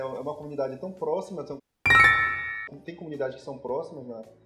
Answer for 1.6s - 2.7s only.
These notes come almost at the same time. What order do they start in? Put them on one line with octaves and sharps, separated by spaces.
D7 A#6 E6 C#7 A6